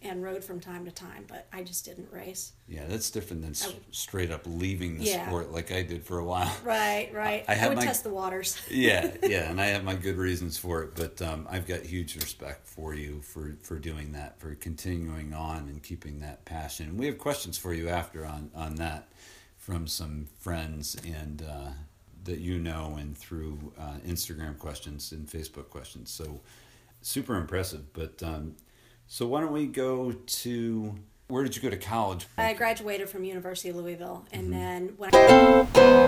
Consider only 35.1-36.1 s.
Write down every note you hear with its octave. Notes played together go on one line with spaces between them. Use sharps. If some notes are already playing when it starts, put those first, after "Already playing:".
E4 G4 C5 D#5 E5
C4 A4 C5 F5
E2 G#2 E3 B3 B4 C5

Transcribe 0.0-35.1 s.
and rode from time to time, but I just didn't race. Yeah, that's different than s- I- straight up leaving the Yeah. sport like I did for a while. Right, right. I I, had would my- test the waters. yeah, yeah, and I have my good reasons for it, but um, I've got huge respect for you for, for doing that, for continuing on and keeping that passion. And We have questions for you after on, on that from some friends and uh, that you know, and through uh, Instagram questions and Facebook questions. So super impressive. But um, so why don't we go to where did you go to college? I graduated from University of Louisville, and Mm-hmm. then when